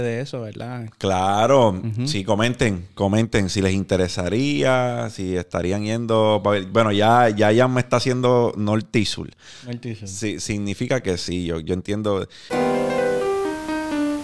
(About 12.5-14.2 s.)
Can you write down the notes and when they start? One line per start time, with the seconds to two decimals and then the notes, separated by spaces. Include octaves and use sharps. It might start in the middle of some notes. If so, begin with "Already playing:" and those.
12.51 D#2 D#3 G3 B3 F4 B4
12.74 C5
12.90 C5
12.98 B4
13.21 G4
13.45 D#4
13.68 D#4
13.91 D4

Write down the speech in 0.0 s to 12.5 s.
de eso, ¿verdad? Claro, sí, comenten, comenten si les interesaría, si estarían yendo... Bueno, ya, ya, ya me está haciendo Nortisul. Nortisul. Sí, significa que sí, yo, yo entiendo,